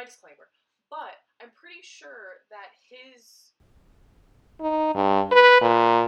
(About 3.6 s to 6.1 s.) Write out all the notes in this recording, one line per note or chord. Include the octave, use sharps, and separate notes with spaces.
D#4
G2
B4
A#2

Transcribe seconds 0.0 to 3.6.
disclaimer. But I'm pretty sure that his